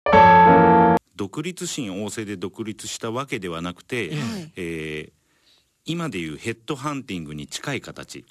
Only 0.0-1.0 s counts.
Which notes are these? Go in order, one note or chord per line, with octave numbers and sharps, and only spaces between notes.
D5
F2 A4 C#5
E3 A#3 C#4